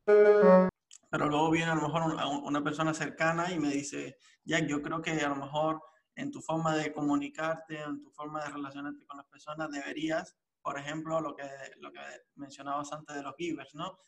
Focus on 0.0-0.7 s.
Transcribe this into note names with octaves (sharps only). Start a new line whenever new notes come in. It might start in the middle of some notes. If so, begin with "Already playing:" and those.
G#3
G#3
F#3